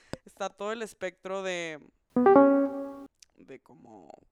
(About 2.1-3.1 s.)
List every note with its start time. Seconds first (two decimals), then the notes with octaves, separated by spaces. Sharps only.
2.16 B3
2.26 G4
2.36 C#4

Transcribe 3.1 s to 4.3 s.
de como